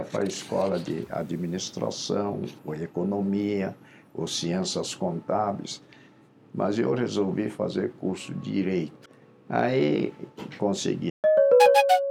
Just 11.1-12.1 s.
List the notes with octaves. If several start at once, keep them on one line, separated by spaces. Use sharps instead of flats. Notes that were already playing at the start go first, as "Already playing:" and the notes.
D#5
C#5
B4
G#5
C#5
G#5
F#5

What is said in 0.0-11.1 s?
para a escola de administração ou economia, ou ciências contábeis, mas eu resolvi fazer curso de direito. Aí consegui